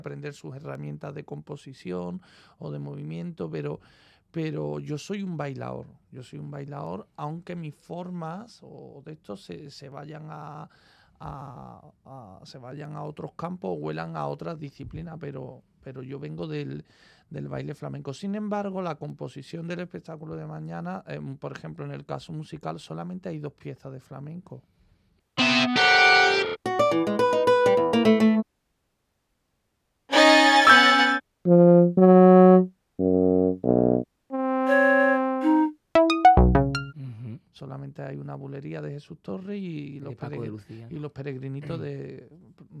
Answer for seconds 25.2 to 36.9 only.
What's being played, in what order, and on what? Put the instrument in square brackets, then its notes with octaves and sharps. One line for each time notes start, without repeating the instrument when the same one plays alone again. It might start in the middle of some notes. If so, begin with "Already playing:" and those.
[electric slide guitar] B3 [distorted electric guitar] C4 E5
[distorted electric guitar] G4 [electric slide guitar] A4 A#4 C5 [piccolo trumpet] F#5
[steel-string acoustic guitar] F#4
D5
E3
G#3
B4
D#4
B4
G3
E2
A#3
A3
A3
[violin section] C#4 G#5 A6 [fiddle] D#4 D#5
[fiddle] B3 F#5 [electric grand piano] E6 G6
[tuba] F3
F#3
F#2
B1
[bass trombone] C4
[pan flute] C#5
D#4
[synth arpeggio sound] E4
D#6
F#5
B1
C#3
F6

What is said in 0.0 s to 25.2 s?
aprender sus herramientas de composición o de movimiento, pero, pero yo soy un bailador, yo soy un bailador, aunque mis formas o de esto se, se vayan a, se vayan a otros campos o huelan a otras disciplinas, pero, pero yo vengo del, del, baile flamenco. Sin embargo, la composición del espectáculo de mañana, em, por ejemplo, en el caso musical, solamente hay dos piezas de flamenco.